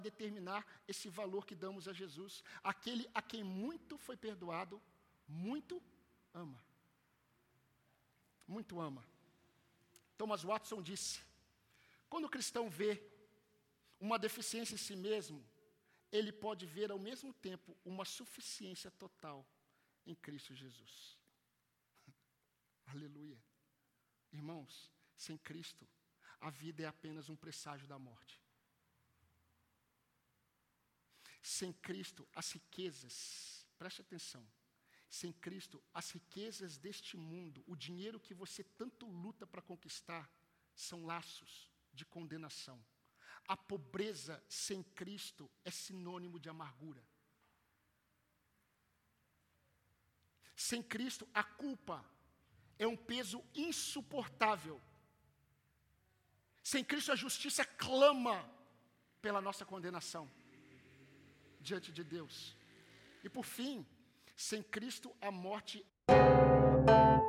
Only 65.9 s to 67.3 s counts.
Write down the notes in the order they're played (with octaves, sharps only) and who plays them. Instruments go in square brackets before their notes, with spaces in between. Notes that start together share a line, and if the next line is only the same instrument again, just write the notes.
[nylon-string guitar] D2 C3 C5 [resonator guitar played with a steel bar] G#3 B3
[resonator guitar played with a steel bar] A3